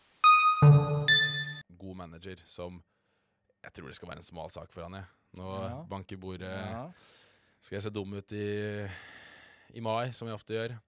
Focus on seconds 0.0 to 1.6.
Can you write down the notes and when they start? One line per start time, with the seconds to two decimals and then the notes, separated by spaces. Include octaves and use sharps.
0.24 D#6
0.62 D3
1.08 A6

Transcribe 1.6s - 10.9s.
god manager som Jeg tror det skal være en smal sak for han, jeg. Nå Ja. banker bordet Ja. Skal jeg se dum ut i, i mai, som vi ofte gjør.